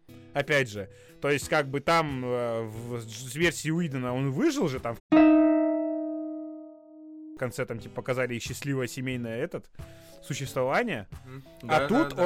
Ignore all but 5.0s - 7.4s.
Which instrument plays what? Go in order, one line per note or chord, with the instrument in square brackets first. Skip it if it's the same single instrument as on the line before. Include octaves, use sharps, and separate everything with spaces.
[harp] D#4 E5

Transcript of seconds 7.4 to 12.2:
конце там типа показали счастливое семейное этот существование. М, А да, тут да, да.